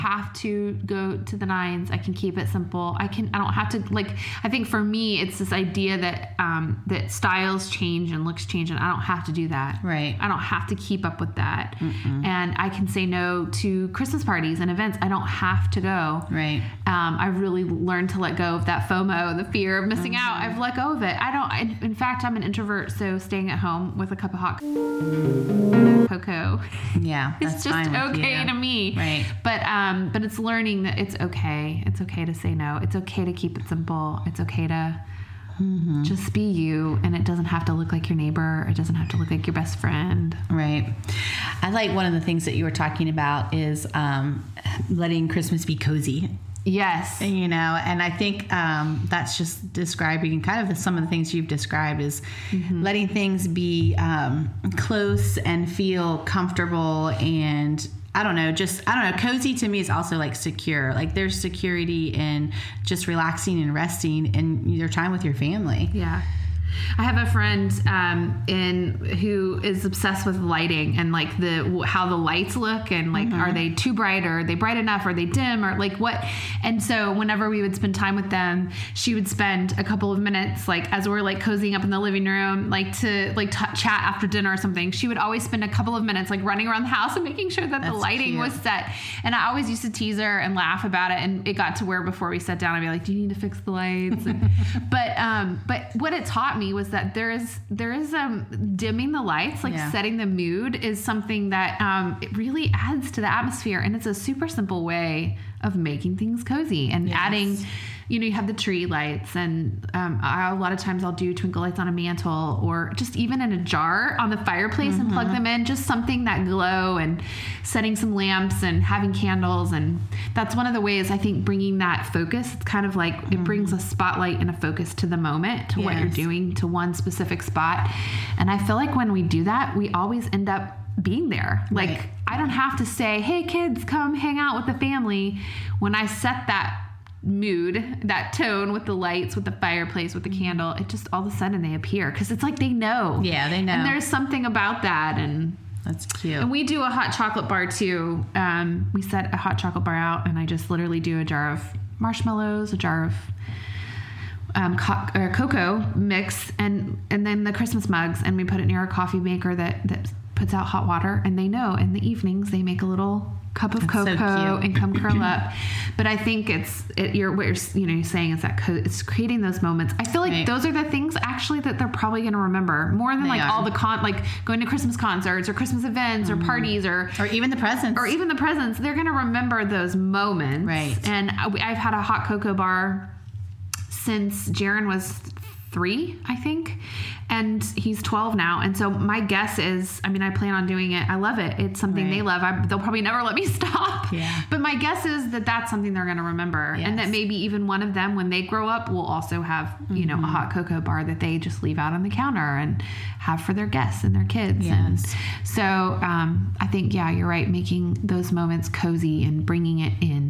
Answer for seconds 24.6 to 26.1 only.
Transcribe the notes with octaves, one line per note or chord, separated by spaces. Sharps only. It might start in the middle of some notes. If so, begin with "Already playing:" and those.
Already playing: D4
A#4
D#3
C3
G#3
C3 A#3
A#3